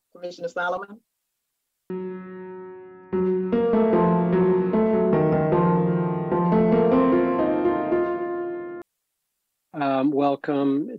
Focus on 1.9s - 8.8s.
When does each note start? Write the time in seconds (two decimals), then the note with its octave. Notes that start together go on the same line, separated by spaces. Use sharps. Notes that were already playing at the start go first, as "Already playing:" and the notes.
Already playing: F#3
3.13 F#3
3.52 A#3
3.73 A3
3.93 F3
4.33 F#3
4.73 A3
4.93 F#3
5.13 D#3
5.32 D#3
5.52 F3
6.31 F3
6.52 A3
6.72 A#3
6.92 C4
7.12 F4
7.39 D#4
7.65 F4
7.92 F4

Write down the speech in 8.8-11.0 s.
Um, welcome.